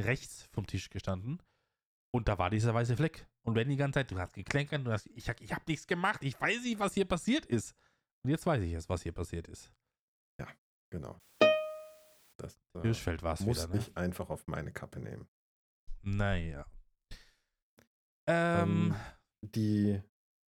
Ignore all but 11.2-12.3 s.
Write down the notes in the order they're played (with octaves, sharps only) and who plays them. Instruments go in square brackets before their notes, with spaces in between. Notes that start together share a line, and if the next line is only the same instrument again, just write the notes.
[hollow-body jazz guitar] D#5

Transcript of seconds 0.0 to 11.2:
rechts vom Tisch gestanden. Und da war dieser weiße Fleck. Und Randy die ganze Zeit, du hast geklenkert, du hast, ich, hab- ich habe nichts gemacht, ich weiß nicht, was hier passiert ist. Und jetzt weiß ich es, was hier passiert ist. Genau,